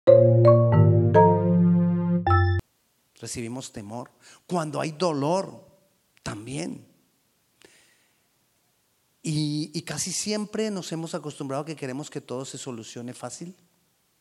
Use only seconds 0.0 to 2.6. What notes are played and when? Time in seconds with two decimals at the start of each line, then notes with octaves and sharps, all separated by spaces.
0.07 A#2 C5 C#5
0.45 D5 C#6
0.72 G#2 D#3
1.14 F3 A4 D#5 A#5
2.27 F#2 E6 A6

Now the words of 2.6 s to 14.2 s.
recibimos temor. Cuando hay dolor, también. Y, casi siempre nos hemos acostumbrado a que queremos que todo se solucione fácil